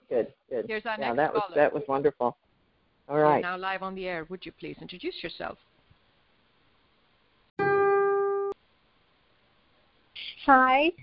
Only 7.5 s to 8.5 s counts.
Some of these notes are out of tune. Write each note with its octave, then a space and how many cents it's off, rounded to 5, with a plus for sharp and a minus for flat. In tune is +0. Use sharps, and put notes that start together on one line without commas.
G4 +30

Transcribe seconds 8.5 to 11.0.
Hi,